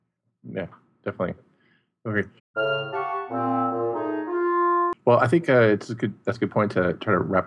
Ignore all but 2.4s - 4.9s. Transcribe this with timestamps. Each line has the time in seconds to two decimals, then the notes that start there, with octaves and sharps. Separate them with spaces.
2.57 A2 C#3 F6
2.93 G4 F5 F#5 A5 C#6
3.31 A#2 C4
3.72 A#2
3.93 A3 D#4 G#4
4.27 F4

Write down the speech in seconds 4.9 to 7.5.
Well i think uh, it's a good that's a good point to try to wrap